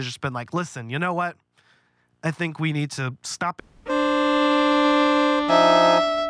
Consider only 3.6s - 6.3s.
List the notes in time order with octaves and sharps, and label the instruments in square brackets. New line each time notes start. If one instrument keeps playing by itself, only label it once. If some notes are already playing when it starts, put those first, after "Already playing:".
[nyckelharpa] D4 [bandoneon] C5
[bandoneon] F3 D#4 G#5 [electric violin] E5